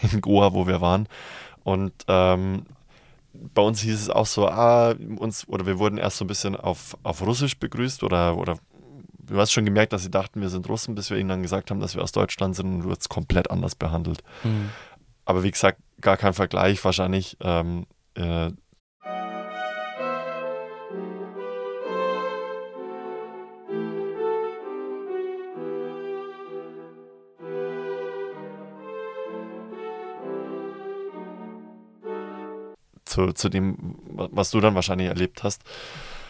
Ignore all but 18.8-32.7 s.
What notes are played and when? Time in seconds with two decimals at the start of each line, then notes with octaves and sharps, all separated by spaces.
19.04 F#3 A3 E4 D#5 F#5
19.50 D#5 F#5
19.96 E3 B3 E4 C5 E5
20.43 A4 C5
20.89 F#3 A3 D#4 G4
21.36 G4 B4
21.82 F#3 B3 D#4 A4 C5
22.75 E3 A3 C4 F#4 A4
23.68 E3 A3 E4 G4
24.14 F#4 A4
24.61 G3 C4 D#4 G4
25.07 F#4
25.54 E3 B3 E4 G4
26.47 E3 B3 E4
27.40 E3 B3 E4 G4 B4
28.32 D#3 G3 D#4
28.78 A4 C5
29.25 F#3 A3 E4
29.71 F#4 A4
30.18 E3 G3 C4 E4 G4
31.10 F#3 A3 D#4
32.03 G3 D#4 F#4 A4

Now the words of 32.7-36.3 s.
zu, zu dem, was du dann wahrscheinlich erlebt hast.